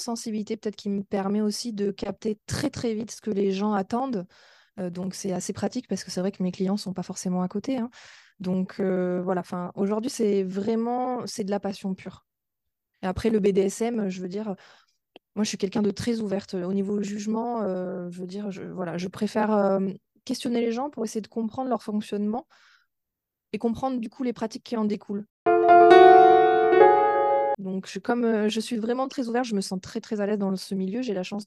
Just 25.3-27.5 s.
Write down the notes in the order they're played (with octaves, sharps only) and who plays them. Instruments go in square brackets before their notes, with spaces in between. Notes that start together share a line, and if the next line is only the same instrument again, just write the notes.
[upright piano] F4 [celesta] A4
[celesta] F5
[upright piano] F4
[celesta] A4
[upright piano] F#4
[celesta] F5
A4
A4
A4
A4
[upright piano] F#4
[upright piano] G#4 [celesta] C#5
[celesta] G#5
C#5
C#5